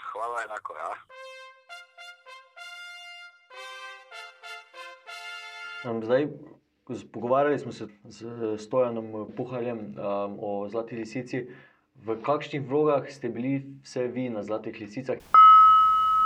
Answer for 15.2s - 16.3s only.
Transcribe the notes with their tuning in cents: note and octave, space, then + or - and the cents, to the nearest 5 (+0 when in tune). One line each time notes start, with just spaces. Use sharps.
E6 -45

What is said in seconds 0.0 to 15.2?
hvala enako. Ja. Zdaj, pogovarjali smo se z Stojanom Puhaljem um, o Zlati lisici. V kakšnih vlogah ste bili vse vi na Zlatih lisicah?